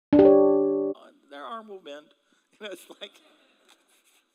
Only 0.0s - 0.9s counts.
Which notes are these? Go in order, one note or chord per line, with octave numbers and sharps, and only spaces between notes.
D4
G4
C#5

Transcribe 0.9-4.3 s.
their arm will bend. You know, it's like